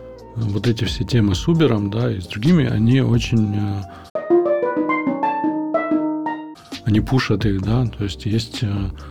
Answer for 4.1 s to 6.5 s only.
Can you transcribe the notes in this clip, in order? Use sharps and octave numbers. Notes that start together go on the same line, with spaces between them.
D#5
F4
D5
B4
D#4
C6
C#4
A5
D#4
E5
D#4
A#5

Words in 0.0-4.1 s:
вот эти все темы с Uber, да, и с другими, они очень, э,